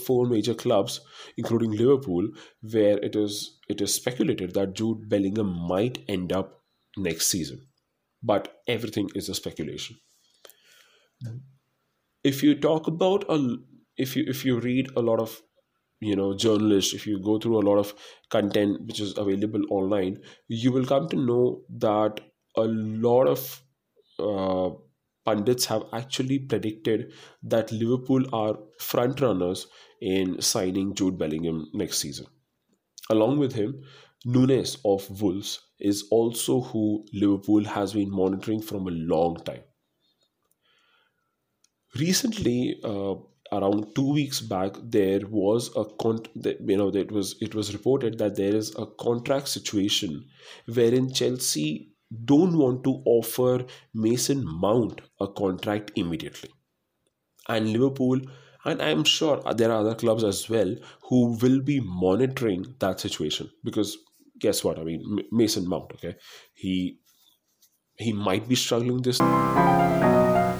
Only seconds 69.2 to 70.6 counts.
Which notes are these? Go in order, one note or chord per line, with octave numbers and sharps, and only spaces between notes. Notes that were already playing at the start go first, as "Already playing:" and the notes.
Already playing: C3 E3 G3 C6
C6
C#3 F3 B5
G5
F5
E5
B2 F#3 D#5
D#5
D#5
F5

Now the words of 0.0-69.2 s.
four major clubs, including Liverpool, where it is it is speculated that Jude Bellingham might end up next season. But everything is a speculation. If you talk about a if you if you read a lot of you know journalists if you go through a lot of content which is available online you will come to know that a lot of uh, pundits have actually predicted that liverpool are front runners in signing jude bellingham next season along with him Nunes of Wolves is also who Liverpool has been monitoring from a long time. Recently, uh, around two weeks back there was a con you know it was it was reported that there is a contract situation wherein chelsea don't want to offer mason mount a contract immediately and liverpool and i'm sure there are other clubs as well who will be monitoring that situation. Because guess what? I mean mason mount okay? He he might be struggling this